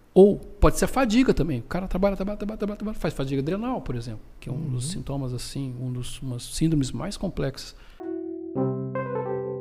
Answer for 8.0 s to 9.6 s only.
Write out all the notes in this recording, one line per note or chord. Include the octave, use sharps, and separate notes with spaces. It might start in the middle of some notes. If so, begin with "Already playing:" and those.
Already playing: E4 F#4
C3 G3 C4
C5
B4
A4
G4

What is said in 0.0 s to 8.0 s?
Ou pode ser a fadiga também. O cara trabalha, trabalha, trabalha, trabalha, trabalha, faz fadiga adrenal, por exemplo, que é um dos sintomas assim, um dos umas síndromes mais complexas